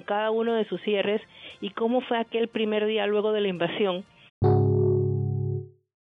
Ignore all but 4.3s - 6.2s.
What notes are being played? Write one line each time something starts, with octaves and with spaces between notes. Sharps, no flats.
G#2 C#3 F#4 G#4